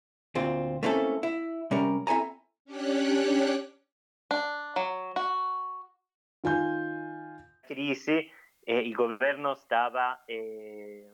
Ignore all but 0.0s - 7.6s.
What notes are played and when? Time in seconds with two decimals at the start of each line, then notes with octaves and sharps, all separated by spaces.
0.35 D2 A#2 C4 F4
0.83 A3 A#3 C4 C#4 E4 A4
1.23 E4
1.71 C3 G3 C#4 A#4
2.07 C4 E4 A4 G#5 A#5
2.65 C#4 D4 G4 C#5 F#6
4.31 D4
4.76 F#3
5.16 F#4
6.44 D#3 F4 G#5 G6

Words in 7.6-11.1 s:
crisi, e il governo stava eh,